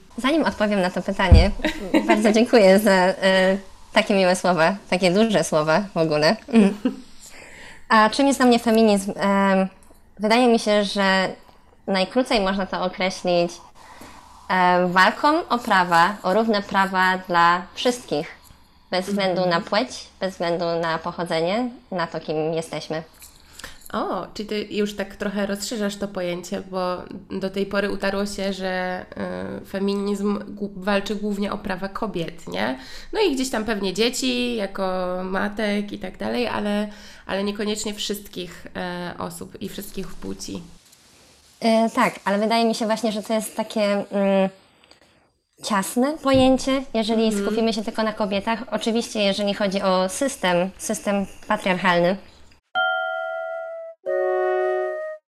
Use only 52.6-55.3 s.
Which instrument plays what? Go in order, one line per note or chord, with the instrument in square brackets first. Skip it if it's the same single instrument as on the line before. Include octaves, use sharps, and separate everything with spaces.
[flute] E5 [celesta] F#5 F6 G7
[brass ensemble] F#4 [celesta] C#5 [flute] D#5